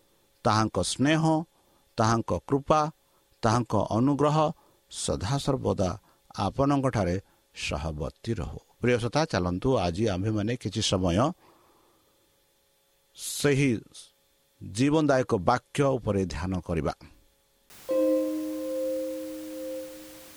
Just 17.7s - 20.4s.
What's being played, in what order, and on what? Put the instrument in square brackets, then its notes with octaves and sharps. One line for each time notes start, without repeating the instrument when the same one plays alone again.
[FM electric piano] D#4 C5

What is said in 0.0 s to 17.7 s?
ତାହାଙ୍କ ସ୍ନେହ ତାହାଙ୍କ କୃପା ତାହାଙ୍କ ଅନୁଗ୍ରହ ସଦାସର୍ବଦା ଆପଣଙ୍କଠାରେ ସହବର୍ତ୍ତୀ ରହୁ। ପ୍ରିୟସତା ଚାଲନ୍ତୁ ଆଜି ଆମ୍ଭେମାନେ କିଛି ସମୟ ସେହି ଜୀବନଦାୟକ ବାକ୍ୟ ଉପରେ ଧ୍ୟାନ କରିବା।